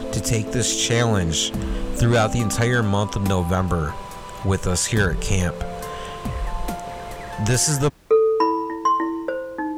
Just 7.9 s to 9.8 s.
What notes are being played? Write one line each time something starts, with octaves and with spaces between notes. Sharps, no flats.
A4
E4 B5
E4
C6
E4
C5
D#4